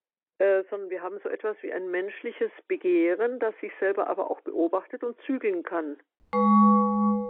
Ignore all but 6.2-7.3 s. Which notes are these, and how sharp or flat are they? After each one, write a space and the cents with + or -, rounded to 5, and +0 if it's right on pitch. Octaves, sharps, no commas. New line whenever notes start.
G#3 +0 B4 +0 C#6 +25